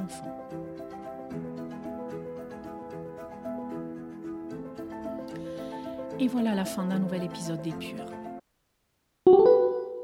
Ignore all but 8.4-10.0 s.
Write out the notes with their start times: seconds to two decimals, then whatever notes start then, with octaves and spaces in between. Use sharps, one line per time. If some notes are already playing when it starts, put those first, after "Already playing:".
9.27 F#4
9.33 G4
9.39 A4
9.46 B4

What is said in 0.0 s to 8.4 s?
enfants. Et voilà la fin d'un nouvel épisode d'Épure.